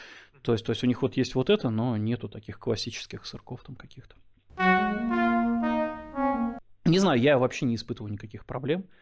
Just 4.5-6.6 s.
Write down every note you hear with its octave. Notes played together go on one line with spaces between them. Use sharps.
F#3 F#4
G#3
A#3
F4
D#4
C4 C#4
A#3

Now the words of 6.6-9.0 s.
Не знаю, я вообще не испытываю никаких проблем.